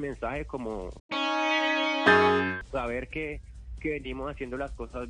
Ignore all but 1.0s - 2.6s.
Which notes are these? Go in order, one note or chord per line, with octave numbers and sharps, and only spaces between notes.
C#4 D#4
F#2 G#4 G6 A6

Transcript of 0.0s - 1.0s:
mensaje, como